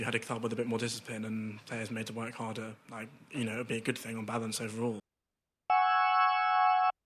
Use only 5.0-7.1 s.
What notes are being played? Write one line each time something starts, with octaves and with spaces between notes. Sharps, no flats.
F#5 G#5 C#6 E6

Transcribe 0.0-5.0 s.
you had a club with a bit more discipline and players made to work harder, like you know, it'd be a good thing on balance overall.